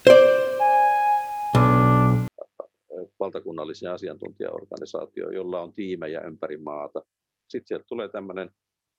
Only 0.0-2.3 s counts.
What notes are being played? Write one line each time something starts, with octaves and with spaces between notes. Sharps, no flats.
C5 D5
G#5
B1 D4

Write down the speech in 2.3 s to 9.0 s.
valtakunnalliseen asiantuntijaorganisaatioon, jolla on tiimejä ympäri maata– sitten sieltä tulee tämmöinen